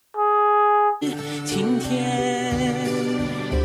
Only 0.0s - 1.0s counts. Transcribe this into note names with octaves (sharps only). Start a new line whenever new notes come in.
G#4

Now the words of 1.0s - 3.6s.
晴天？